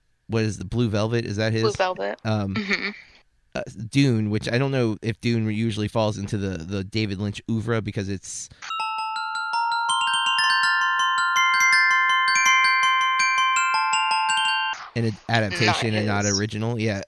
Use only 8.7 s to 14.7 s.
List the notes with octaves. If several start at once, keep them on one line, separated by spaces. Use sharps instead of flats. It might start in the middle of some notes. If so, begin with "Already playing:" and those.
Already playing: E6 F7
A5
A5
F6
F6
A#5
F6
C6 G7
F7
G6
G7
C6 F7
A6
C6
G6
F6 A6
C6
C6
F6
C6 C7
G6
C7
G6 A6
C6
C6
G6
D7
C6 C7
G6
C6
C6
G6 D7
C6
F6 E7
A5
A5 F7
A5
G6 F7
G7
G6 F7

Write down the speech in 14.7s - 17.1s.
an ad- adaptation and not original. Yeah.